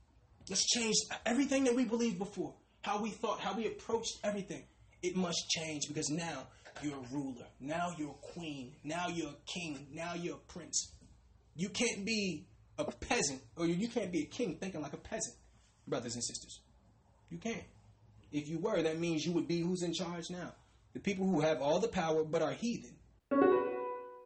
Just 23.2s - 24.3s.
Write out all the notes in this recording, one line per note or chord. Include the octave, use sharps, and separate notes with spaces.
C#4
F#4
B4